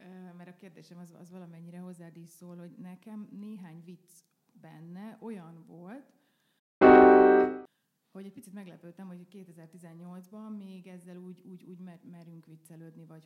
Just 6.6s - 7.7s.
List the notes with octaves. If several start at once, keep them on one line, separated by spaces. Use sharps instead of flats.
G3 C4 D#4 F#4 G4 A4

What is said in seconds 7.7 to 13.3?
hogy egy picit meglepődtem, hogy 2018-ban még ezzel úgy, úgy, úgy mer, merünk viccelődni, vagy